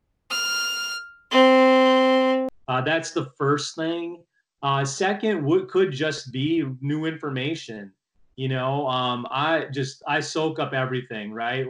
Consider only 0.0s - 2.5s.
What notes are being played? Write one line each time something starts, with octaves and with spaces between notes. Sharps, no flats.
F6
C4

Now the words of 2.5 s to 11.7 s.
Uh, that's the first thing. Uh, second, what could just be new information. You know, um, I just I soak up everything, right?